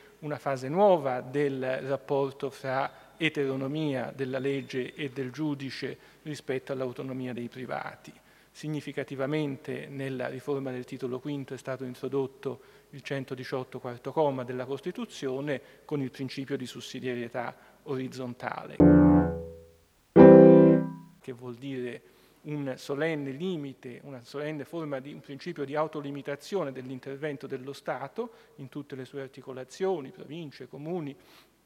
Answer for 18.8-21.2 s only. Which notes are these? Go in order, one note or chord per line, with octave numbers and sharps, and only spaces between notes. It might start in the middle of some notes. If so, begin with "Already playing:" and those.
Already playing: E2 D3 F3
E3 G3 C4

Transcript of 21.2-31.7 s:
che vuol dire un solenne limite, una solenne forma di un principio di autolimitazione dell'intervento dello Stato in tutte le sue articolazioni, province, comuni,